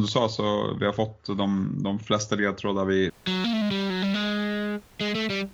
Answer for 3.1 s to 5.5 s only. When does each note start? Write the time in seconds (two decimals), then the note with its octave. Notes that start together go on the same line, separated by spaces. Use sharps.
3.27 F#3
3.44 A#3
3.53 A3
3.61 G#3
3.71 G3
3.90 F#3
4.02 G3
4.14 G#3
5.01 G#3
5.15 A3
5.30 G3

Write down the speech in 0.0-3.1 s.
du sa så vi har fått de, de flesta ledtrådar vi,